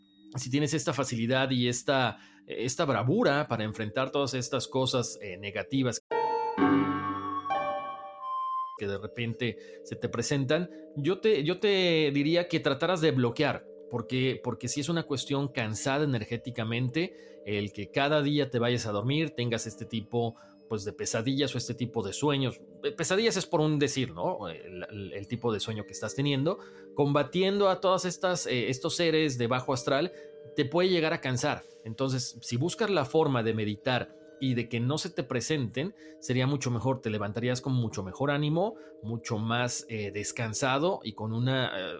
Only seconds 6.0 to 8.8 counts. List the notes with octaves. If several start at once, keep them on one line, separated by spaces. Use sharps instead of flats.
A#4 A5
G2 D3 C#6
D5 G5
C6